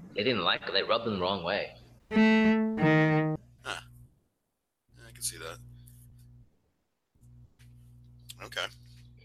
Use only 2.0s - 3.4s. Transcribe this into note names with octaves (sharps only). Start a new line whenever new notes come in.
A3
D#3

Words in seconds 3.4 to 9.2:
Huh. I can see that. Okay.